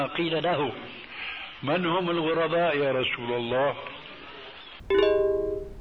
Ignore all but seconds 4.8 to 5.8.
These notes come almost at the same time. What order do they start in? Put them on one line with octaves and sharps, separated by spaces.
G4 E4 G#4 D#5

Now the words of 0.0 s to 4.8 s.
قيل له من هم الغرباء يا رسول الله؟